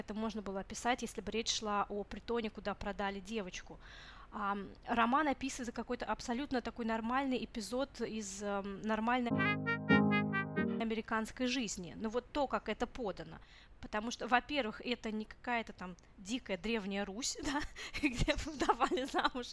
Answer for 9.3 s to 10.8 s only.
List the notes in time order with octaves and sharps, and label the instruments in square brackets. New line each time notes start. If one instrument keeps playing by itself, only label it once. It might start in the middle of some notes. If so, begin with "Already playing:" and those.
Already playing: [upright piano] G#2 D#3 G#3 C4
[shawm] G4
G#4
A#4
[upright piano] G#2 D#3 G#3 C4 [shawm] A#4
[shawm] G#4
G4
[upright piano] G3 A#3 [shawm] D#4